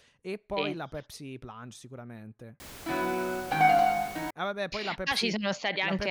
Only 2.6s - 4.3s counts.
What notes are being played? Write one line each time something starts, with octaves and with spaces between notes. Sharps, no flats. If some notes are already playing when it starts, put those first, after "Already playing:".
F#3 B3 E4
D#3 G#3 C#4 G5
F#5
F5
F#5
E3 D#4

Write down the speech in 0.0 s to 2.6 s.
E poi la Pepsi Plunge sicuramente.